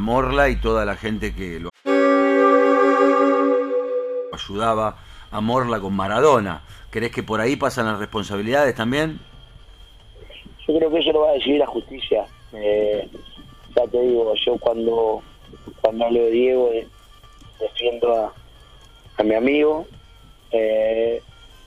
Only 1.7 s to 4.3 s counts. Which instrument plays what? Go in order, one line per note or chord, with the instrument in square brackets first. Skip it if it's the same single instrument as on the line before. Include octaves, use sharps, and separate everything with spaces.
[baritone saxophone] C#4 [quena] G4 [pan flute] B4